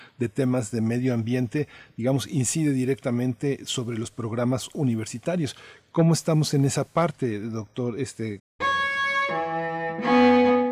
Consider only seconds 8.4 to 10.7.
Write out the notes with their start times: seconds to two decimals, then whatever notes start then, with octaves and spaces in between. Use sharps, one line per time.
8.61 C#5
9.32 E3
10.01 B3 C#4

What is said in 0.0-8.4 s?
de temas de medio ambiente, digamos, incide directamente sobre los programas universitarios. ¿Cómo estamos en esa parte, doctor este,